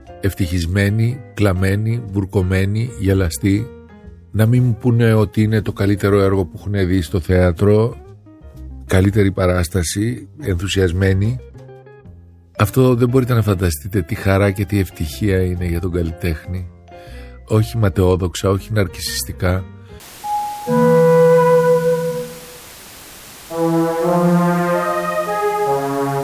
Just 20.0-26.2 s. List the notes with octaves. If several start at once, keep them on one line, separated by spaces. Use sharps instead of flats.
G#5
D3 E3 A#3 B4
E3
F3
D#5
G#4
C#3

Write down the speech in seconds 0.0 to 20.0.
ευτυχισμένοι, κλαμμένοι, βουρκωμένοι, γελαστοί να μην μου πούνε ότι είναι το καλύτερο έργο που έχουν δει στο θέατρο καλύτερη παράσταση, ενθουσιασμένοι αυτό δεν μπορείτε να φανταστείτε τι χαρά και τι ευτυχία είναι για τον καλλιτέχνη όχι ματαιόδοξα, όχι ναρκισιστικά